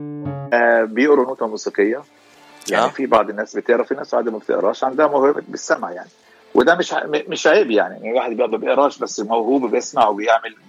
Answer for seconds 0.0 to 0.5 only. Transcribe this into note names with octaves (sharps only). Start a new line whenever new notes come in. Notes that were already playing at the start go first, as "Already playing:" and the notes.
Already playing: D3
C#3